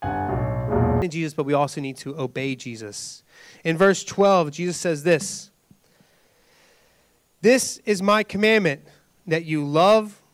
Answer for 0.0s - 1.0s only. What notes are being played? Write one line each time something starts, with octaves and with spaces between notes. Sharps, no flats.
G1 F#5 G#5
B1 A2
B1 E2 A#2 G#3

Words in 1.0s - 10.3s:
in Jesus, but we also need to obey Jesus. In verse 12, Jesus says this This is my commandment, that you love